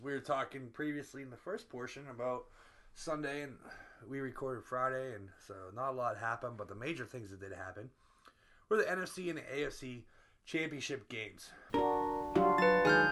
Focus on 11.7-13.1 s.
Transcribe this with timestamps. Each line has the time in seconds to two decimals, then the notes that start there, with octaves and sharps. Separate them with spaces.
11.74 D4 F#4 A#4
12.35 F#3 G3 D4 F4 F#4
12.58 F#3 B4 A6
12.85 D#3 F#3 G#3 G#4 G#5 F6 G6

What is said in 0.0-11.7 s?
We were talking previously in the first portion about Sunday, and we recorded Friday, and so not a lot happened, but the major things that did happen were the NFC and the AFC championship games.